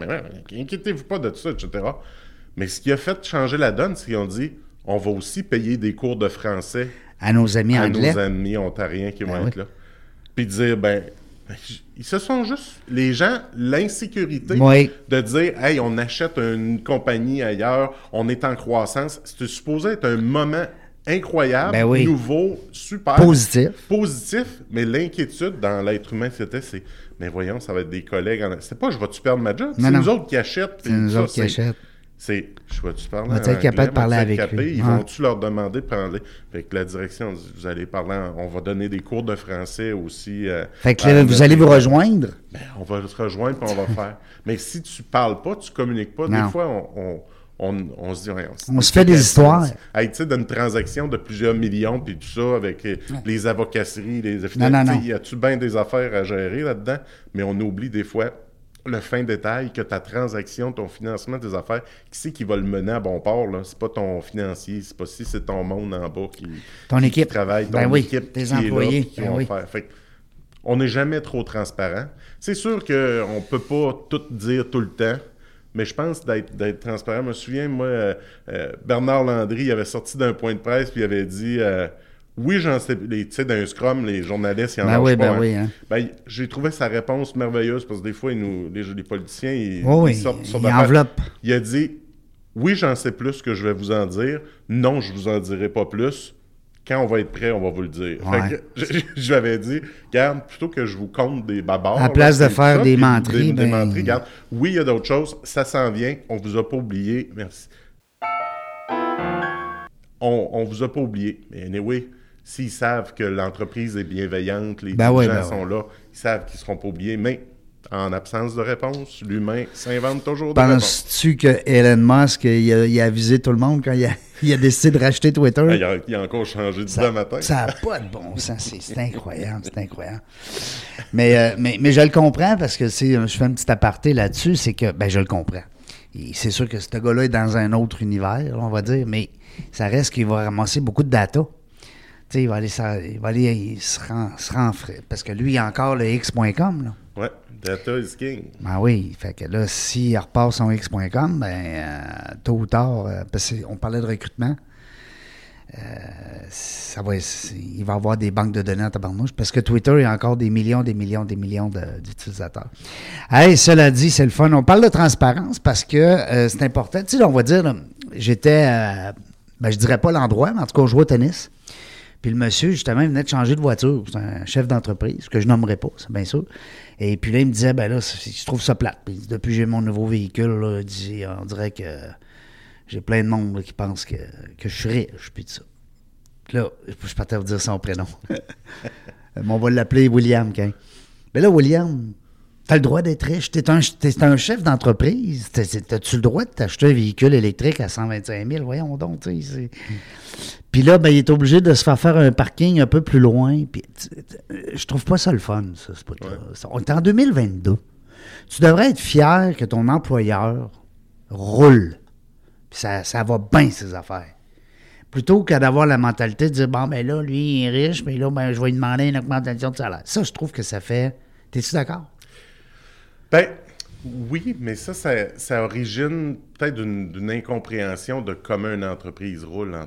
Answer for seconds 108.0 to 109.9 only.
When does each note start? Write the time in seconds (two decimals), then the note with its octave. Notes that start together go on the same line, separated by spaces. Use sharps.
108.22 F5 A5 E6 C#7
108.40 D#5
108.89 B3 E4 F4 A4 G5
109.18 D#2 F3
109.42 C#6 G6 G#6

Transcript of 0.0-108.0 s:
Mais inquiétez-vous pas de tout ça, etc. Mais ce qui a fait changer la donne, c'est qu'ils ont dit On va aussi payer des cours de français À nos amis à anglais. nos amis ontariens qui vont Ben être oui. là. Puis dire, ben, ils se sont juste, les gens, l'insécurité Oui. de dire, hey, on achète une compagnie ailleurs, on est en croissance, c'était supposé être un moment incroyable, Ben oui. nouveau, super. Positif. Positif, mais l'inquiétude dans l'être humain, c'était, c'est, mais voyons, ça va être des collègues. En... C'est pas, je vais-tu perdre ma job? C'est nous autres qui achètent. C'est nous ça, autres qui achètent. C'est, je vais-tu parler être capable de parler avec lui? Ils vont-tu leur demander de parler? Fait que la direction dit, vous allez parler, en- on va donner des cours de français aussi. euh, Fait que là, vous allez vous rejoindre? Ben, on va se rejoindre puis on va faire. Mais si tu parles pas, tu communiques pas, Non. des fois, on, on, on, on se dit, ouais, On se fait des histoires. Hey, tu sais, d'une transaction de plusieurs millions puis tout ça, avec euh, les avocasseries, les Non, non, non. Il y a-tu bien des affaires à gérer là-dedans? Mais on oublie des fois le fin détail que ta transaction, ton financement des affaires, qui c'est qui va le mener à bon port? Là? C'est pas ton financier, c'est pas si c'est ton monde en bas qui, Ton qui- qui équipe. travaille, ton Ben oui, équipe tes qui est là, employés. qui Ben vont oui. faire. Fait que on n'est jamais trop transparent. C'est sûr qu'on ne peut pas tout dire tout le temps, mais je pense d'être d'être transparent. Je me souviens, moi, euh, euh, Bernard Landry il avait sorti d'un point de presse puis il avait dit euh, Oui, j'en sais. les- Tu sais, d'un scrum, les journalistes, ils en Ben oui, pas, ben hein. oui, hein. Ben, j'ai trouvé sa réponse merveilleuse parce que des fois, ils nous, les, les politiciens, ils, ils sortent sur d'affaires. enveloppent. Il a dit Oui, j'en sais plus que je vais vous en dire. Non, je vous en dirai pas plus. Quand on va être prêt, on va vous le dire. Fait que je, je lui avais dit, regarde, plutôt que je vous compte des babards. À la place de faire ça, des menteries, Des, des ben- menteries, regarde, oui, il y a d'autres choses, ça s'en vient, on vous a pas oublié, merci.